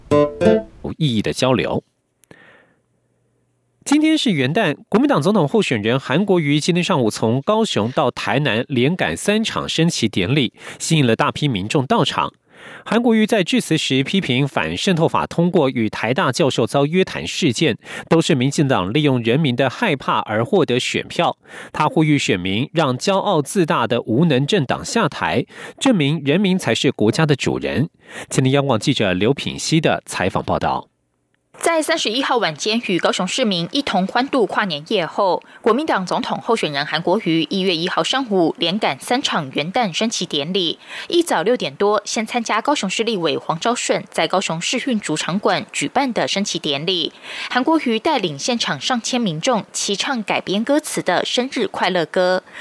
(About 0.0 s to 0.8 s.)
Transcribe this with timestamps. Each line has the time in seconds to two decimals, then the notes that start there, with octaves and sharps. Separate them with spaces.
0.11 D3
0.41 F3 A3